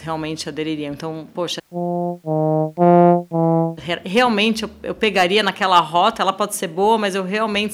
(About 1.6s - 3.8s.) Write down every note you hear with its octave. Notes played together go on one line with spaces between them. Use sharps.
F3
D#3
F3
E3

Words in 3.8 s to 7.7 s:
re realmente eu, eu, pegaria naquela rota, ela pode ser boa, mas eu realmente